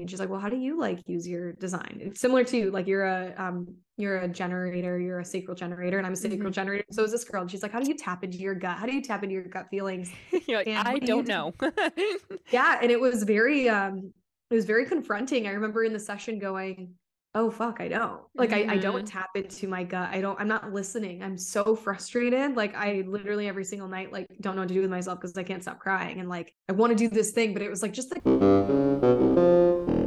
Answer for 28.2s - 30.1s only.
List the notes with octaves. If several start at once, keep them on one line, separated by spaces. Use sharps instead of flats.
C2
G2
C#3
B2
C2
F3
E1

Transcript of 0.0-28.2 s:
And she's like, well, how do you like use your design? It's similar to like you're a um you're a generator, you're a sacral generator, and I'm a sacral mm-hmm. generator. So is this girl. And she's like, How do you tap into your gut? How do you tap into your gut feelings? like, I do don't know. yeah. And it was very um it was very confronting. I remember in the session going, oh fuck i don't like mm-hmm. I, I don't mm-hmm. tap into my gut i don't i'm not listening i'm so frustrated like i literally every single night like don't know what to do with myself because i can't stop crying and like i want to do this thing but it was like just the